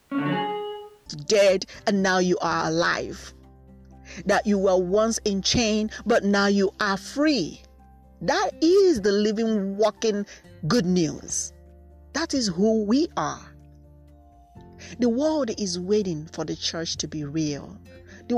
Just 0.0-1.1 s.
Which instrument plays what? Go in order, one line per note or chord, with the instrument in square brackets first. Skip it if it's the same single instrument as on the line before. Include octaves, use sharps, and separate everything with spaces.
[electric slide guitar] C#4
D3
F#3
G#4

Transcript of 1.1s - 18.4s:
dead and now you are alive. That you were once in chain but now you are free. That is the living, walking good news. That is who we are. The world is waiting for the church to be real. The